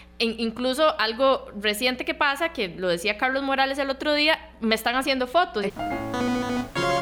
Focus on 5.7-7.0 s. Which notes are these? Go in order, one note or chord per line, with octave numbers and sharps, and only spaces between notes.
G#2 F5
A2 C#4 C7
B3
C#3 F3 F#3 C#5 F5 C6